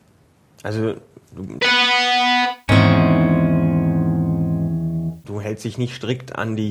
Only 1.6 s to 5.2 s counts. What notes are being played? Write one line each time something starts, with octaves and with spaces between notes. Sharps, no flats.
B4 F#5
E2 G#2 D#3 C4 C#4